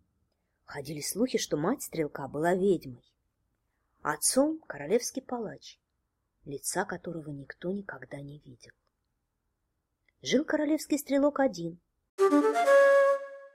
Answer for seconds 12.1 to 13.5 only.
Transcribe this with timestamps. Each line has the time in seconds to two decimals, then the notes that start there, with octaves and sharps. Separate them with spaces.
12.19 G4
12.31 D4
12.42 A4
12.54 F5
12.66 C#5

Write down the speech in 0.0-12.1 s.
Ходили слухи, что мать стрелка была ведьмой, отцом— королевский палач, лица которого никто никогда не видел. Жил королевский стрелок один,